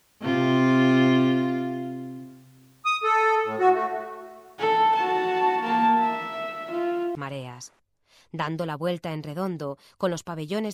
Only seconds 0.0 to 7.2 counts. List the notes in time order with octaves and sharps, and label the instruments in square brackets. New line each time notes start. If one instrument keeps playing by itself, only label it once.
[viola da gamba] C3 F4
[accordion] D#6
A4
A2
F#4
A3
[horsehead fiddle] A4
F#4 A5
A#3 A5
E5
F4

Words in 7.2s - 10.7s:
mareas. Dando la vuelta en redondo, con los pabellones